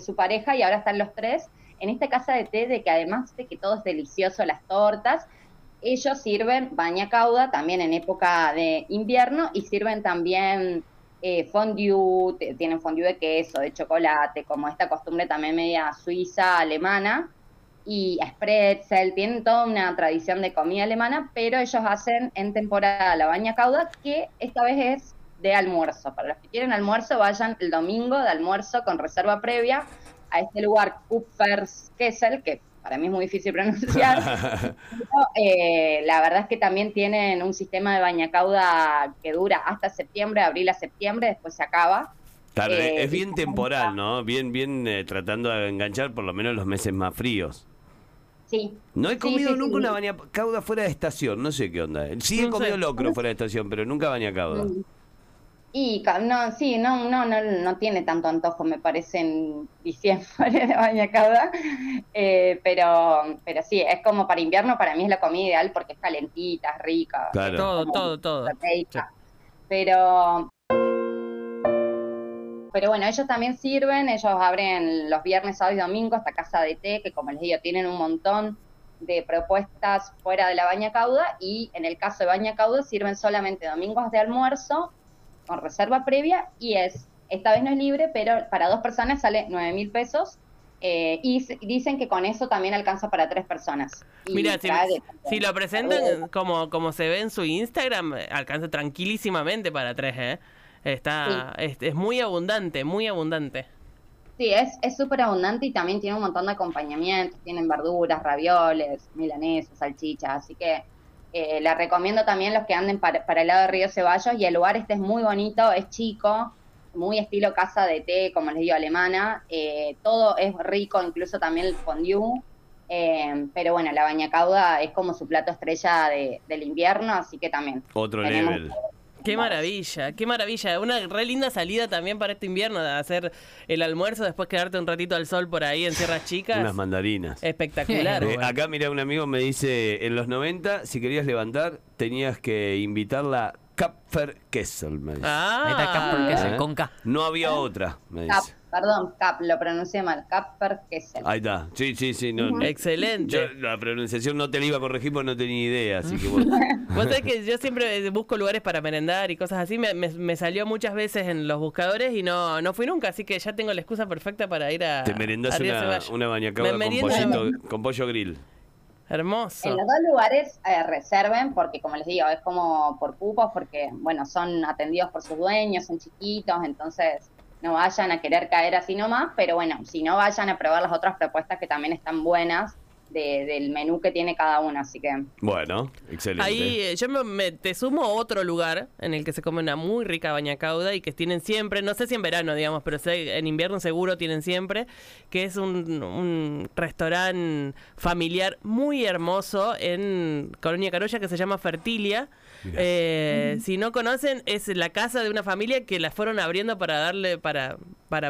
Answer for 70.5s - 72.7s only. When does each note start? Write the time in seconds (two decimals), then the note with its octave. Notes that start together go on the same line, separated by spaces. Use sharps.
70.70 A#3 F4 A#4 C5
71.64 A#3 F4 A#4 D5